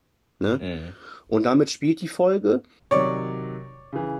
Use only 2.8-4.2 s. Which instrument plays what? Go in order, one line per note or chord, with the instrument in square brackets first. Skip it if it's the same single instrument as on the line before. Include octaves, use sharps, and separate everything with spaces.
[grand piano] C3 D#3 F#3 [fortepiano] C#5 D5
[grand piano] C#3 E3